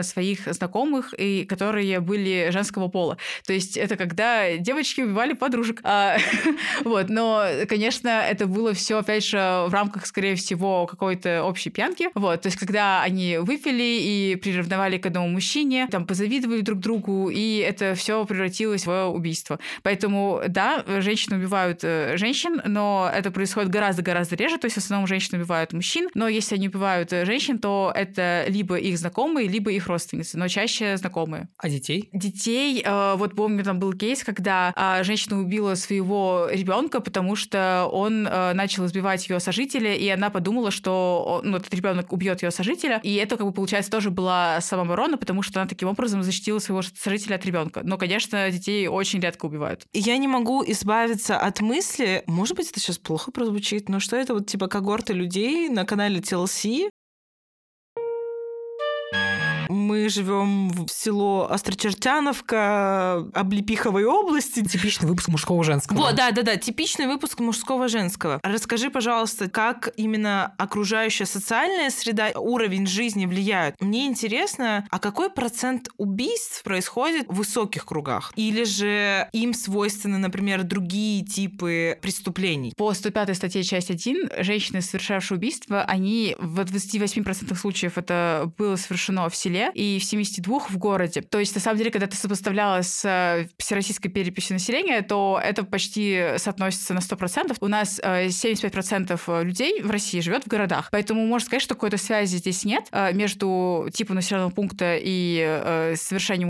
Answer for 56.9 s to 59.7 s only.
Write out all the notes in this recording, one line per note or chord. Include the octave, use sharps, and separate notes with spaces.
A#4
D5
G2 G#6
D#2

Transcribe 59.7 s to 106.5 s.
Мы живем в село Острочертяновка Облепиховой области. Типичный выпуск мужского-женского. Вот, да, да, да, типичный выпуск мужского-женского. Расскажи, пожалуйста, как именно окружающая социальная среда, уровень жизни влияют. Мне интересно, а какой процент убийств происходит в высоких кругах? Или же им свойственны, например, другие типы преступлений? По 105 статье часть 1 женщины, совершавшие убийство, они в 28% случаев это было совершено в селе и в 72 в городе. То есть, на самом деле, когда ты сопоставляла с э, всероссийской переписью населения, то это почти соотносится на 100%. У нас 75% э, людей в России живет в городах. Поэтому можно сказать, что какой-то связи здесь нет э, между типом населенного пункта и совершением